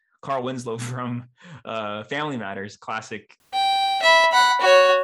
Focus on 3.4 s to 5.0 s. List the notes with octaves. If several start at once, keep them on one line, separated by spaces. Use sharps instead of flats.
G5
E5 B5
F#5 B5
F#4 C#5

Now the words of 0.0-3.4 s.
Carl Winslow from uh, Family Matters, classic.